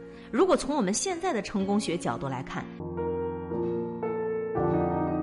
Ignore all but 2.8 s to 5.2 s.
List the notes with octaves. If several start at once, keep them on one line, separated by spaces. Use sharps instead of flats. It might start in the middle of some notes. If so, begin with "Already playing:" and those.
Already playing: F2 D#3
A#4
A#2 F3 A#4
A4
F2 D3 F3 G4
D#4
D#4
D#4